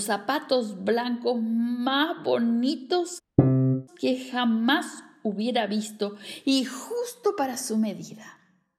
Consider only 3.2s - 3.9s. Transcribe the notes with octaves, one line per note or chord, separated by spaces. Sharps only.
C3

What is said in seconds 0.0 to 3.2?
zapatos blancos más bonitos